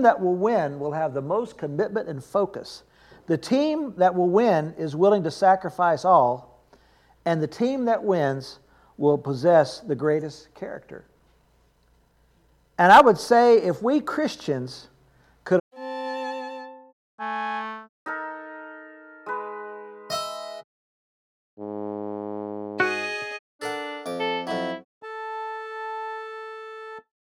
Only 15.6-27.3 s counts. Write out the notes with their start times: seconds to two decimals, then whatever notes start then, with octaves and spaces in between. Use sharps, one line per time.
15.76 C4 A5
17.20 A3 G#5
18.06 D#4 A4 A#4
19.26 G#3 B4
20.10 D#5 E5
21.60 G#2
22.80 F#4 G#4 D#5
23.62 D4 A4 A#4 F#5
24.06 F2 D6
24.20 A4
24.47 F2 F#3 E4
25.03 A4 A5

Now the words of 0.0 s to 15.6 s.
that will win will have the most commitment and focus. The team that will win is willing to sacrifice all, and the team that wins will possess the greatest character. And I would say if we Christians could